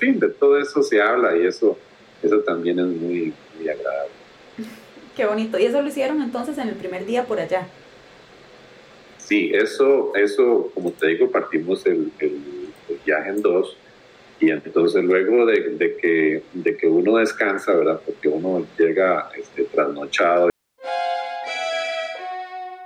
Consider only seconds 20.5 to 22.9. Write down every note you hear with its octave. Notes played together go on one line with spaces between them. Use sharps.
C5 F5 F#5 G#5
E5 F#5 G#6 B6 D7
F#4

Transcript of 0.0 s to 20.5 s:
fin, de todo eso se habla y eso, eso también es muy agradable. Qué bonito. ¿Y eso lo hicieron entonces en el primer día por allá? Sí, eso, eso como te digo, partimos el, el, viaje en dos y entonces luego de, de, que, de que uno descansa, ¿verdad? Porque uno llega este, trasnochado